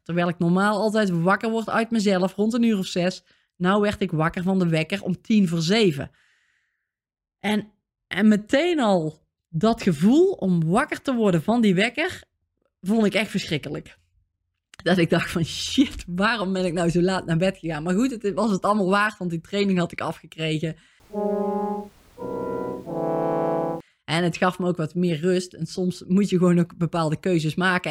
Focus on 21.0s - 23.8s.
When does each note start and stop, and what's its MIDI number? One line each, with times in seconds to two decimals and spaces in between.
21.13 21.82 55
21.13 21.82 56
22.19 22.79 36
22.19 22.79 42
22.19 22.79 47
22.19 22.79 70
22.19 22.79 71
22.86 23.76 50
22.86 23.76 52
22.86 23.76 54
22.86 23.76 57
22.86 23.76 60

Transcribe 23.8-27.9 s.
En het gaf me ook wat meer rust. En soms moet je gewoon ook bepaalde keuzes maken.